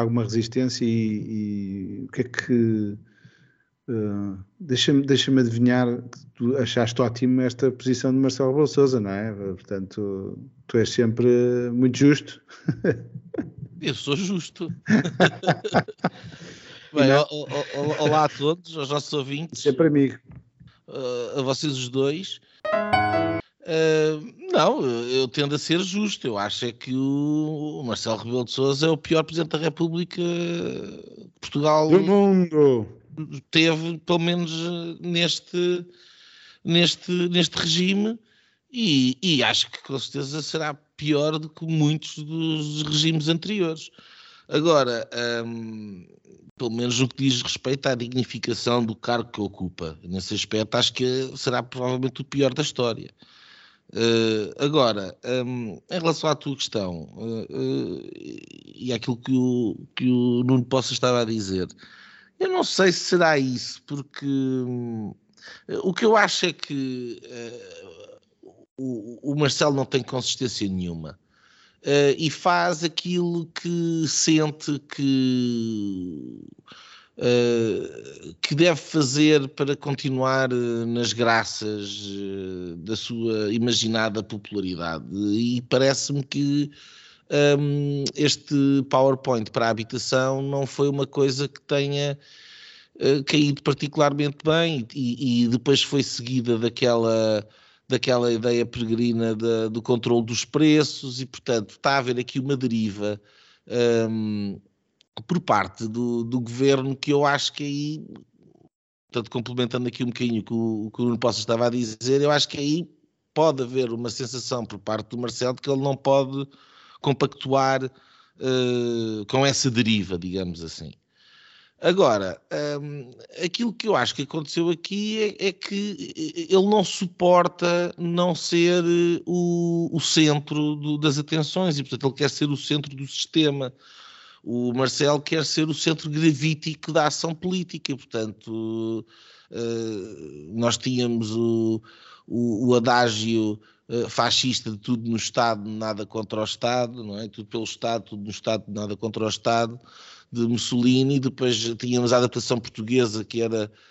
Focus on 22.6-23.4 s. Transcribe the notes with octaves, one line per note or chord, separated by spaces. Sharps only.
D#5
G#3 E5
G#2 F#5
E3 E5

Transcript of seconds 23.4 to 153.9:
Uh, não, eu tendo a ser justo. Eu acho é que o Marcelo Rebelo de Sousa é o pior Presidente da República de Portugal. Do mundo! Teve, pelo menos eh, neste, neste, neste regime, e, e, acho que com certeza será pior do que muitos dos regimes anteriores. Agora, um, pelo menos no que diz respeito à dignificação do cargo que ocupa, nesse aspecto, acho que será provavelmente o pior da história. Uh, agora, um, em relação à tua questão uh, uh, e àquilo que o, que o Nuno Poça estava a dizer, eu não sei se será isso, porque um, o que eu acho é que o, o Marcelo não tem consistência nenhuma. Uh, e faz aquilo que sente que, uh, que deve fazer para continuar uh, nas graças da sua imaginada popularidade. E parece-me que um, este PowerPoint para a habitação não foi uma coisa que tenha caído particularmente bem e, e depois foi seguida daquela daquela ideia peregrina do controle dos preços e, portanto, está a haver aqui uma deriva um, por parte do, do, governo que eu acho que aí, portanto, complementando aqui um bocadinho que o, que o Nuno Poça estava a dizer, eu acho que aí pode haver uma sensação por parte do Marcelo de que ele não pode compactuar uh, com essa deriva, digamos assim. Agora, um, aquilo que eu acho que aconteceu aqui é, é, que ele não suporta não ser eh, o, o centro do, das atenções e, portanto, ele quer ser o centro do sistema. O Marcelo quer ser o centro gravítico da ação política, portanto, uh, nós tínhamos o, o, o adágio fascista de tudo no Estado, nada contra o Estado, não é? Tudo pelo Estado, tudo no Estado, nada contra o Estado de Mussolini, depois tínhamos a adaptação portuguesa que era